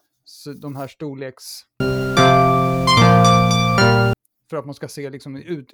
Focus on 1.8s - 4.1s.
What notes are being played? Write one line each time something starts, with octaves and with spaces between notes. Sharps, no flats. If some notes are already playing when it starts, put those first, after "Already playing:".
Already playing: C3 G3 F6
C3 F3 D6
C6
A#2 F3 D6
D6
D6
A#2 G3 F6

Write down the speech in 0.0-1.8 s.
Så de här storleks